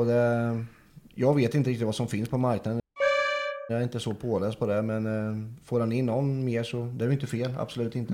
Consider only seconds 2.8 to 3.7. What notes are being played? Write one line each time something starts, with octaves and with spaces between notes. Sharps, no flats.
C#5 D5 G6 G#6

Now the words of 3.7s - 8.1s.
Jag är inte så påläst på det. Men eh, får han in någon mer så det är ju inte fel. Absolut inte.